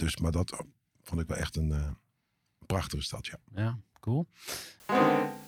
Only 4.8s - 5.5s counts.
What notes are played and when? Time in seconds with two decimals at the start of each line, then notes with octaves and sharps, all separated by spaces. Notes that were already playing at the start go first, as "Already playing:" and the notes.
4.89 G#3
4.92 B3
4.95 C4
4.98 D#3
5.01 D3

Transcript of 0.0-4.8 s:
Dus, maar dat vond ik wel echt een eh, prachtige stad, ja. ja, cool.